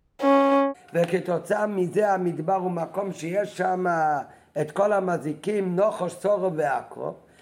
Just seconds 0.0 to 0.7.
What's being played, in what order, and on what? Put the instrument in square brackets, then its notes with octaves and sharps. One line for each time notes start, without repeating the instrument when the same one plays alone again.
[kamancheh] C#4